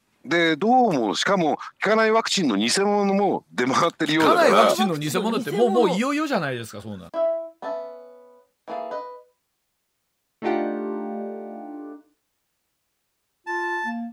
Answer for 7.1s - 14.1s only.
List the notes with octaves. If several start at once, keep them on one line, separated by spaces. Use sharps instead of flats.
E4 E5
B3 C#4 B4 E5 A5
E3 A#3 G#4 A4 F5
B4 D#5
A3 D4 D#4 F4 G4 F#5
F4 A5
A#3